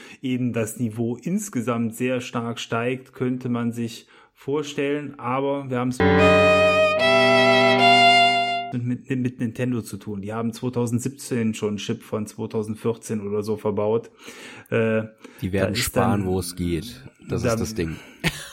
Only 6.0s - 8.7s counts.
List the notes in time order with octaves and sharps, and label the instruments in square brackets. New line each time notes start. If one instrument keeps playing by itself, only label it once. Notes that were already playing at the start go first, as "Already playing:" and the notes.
Already playing: [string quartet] F#2 D3 G3
D#5
B2 G3 E5
F5